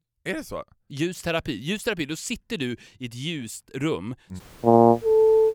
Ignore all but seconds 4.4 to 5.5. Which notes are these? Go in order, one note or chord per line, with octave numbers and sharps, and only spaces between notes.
A#2
A4